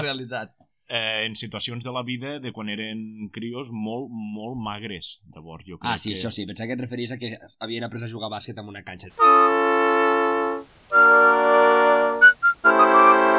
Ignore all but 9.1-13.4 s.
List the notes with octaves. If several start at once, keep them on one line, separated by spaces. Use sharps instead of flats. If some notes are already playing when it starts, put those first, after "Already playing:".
C#4 F4 A4 D#6
A#3 D4 F#4 A#4 D5 F6
F#6
F6
A3 C#4 E4 G4 C5 F6
D#6
D6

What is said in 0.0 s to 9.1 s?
realitat. eh, en situacions de la vida de quan eren crios molt, molt magres. Llavors, jo crec Ah, sí, que... això sí. Pensava que et referies a que havien après a jugar a bàsquet en una canxa